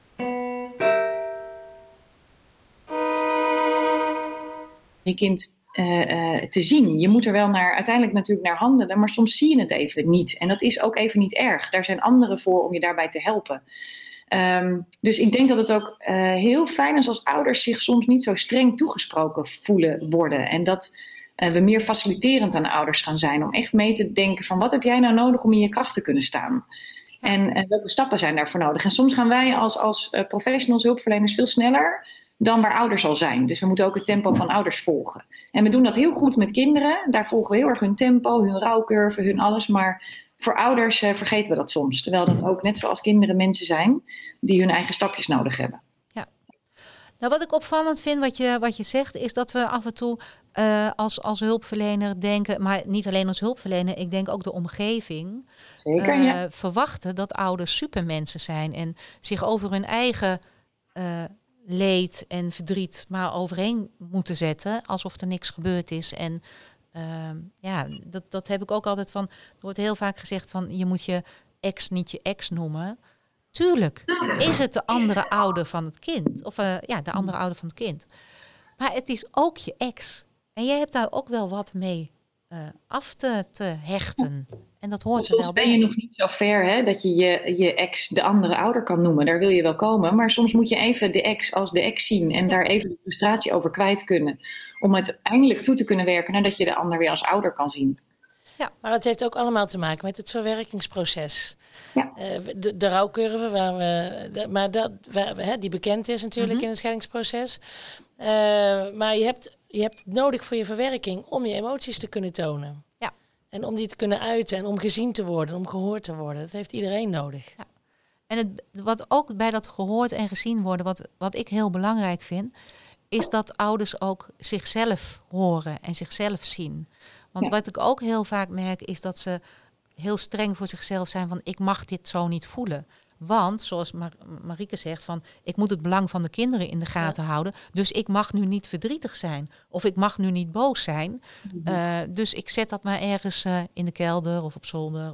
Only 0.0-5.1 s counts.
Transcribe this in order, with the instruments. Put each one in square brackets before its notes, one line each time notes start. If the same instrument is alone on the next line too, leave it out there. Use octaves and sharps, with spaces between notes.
[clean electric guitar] B3
G4 A#4 E5
[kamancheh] D#4 B4